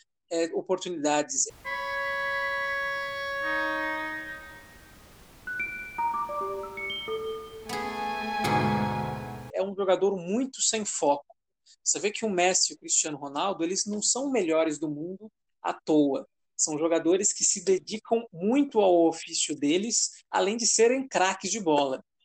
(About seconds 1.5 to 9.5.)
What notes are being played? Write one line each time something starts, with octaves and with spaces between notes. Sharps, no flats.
C#5 B5
D#4
F#6
D7
A#5
D6
D5
G4
E6
C#7
G7
A4
A3 B3 G#4 G#5
D2 G#2 B2 G#4 F#5